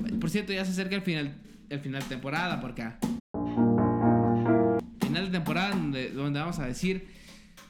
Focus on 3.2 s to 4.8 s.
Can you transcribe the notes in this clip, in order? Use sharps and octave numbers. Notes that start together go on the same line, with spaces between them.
A#1
A#2 A#3 D#4
A#1
A#2 A#3 D#4
A#2
A#3 E4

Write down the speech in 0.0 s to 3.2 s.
Por cierto, ya se acerca el final, el final de temporada, porque a